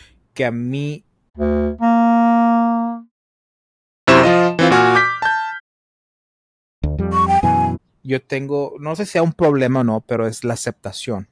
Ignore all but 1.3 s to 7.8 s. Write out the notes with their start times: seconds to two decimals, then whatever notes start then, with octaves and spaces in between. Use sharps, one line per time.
1.37 D2
1.81 A#3
4.07 F#2 C3 E4 C5 C#6 E7
4.23 F3 F4 D#5
4.59 E3 C4 F4
4.70 A#2 F#4 G#5 F6
4.95 D6 G6 B6
5.22 A5 G6
6.83 D2
6.98 F2 G3
7.13 C#6
7.28 G5
7.43 F#2 B2 E3 G#5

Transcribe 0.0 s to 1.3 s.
que a mí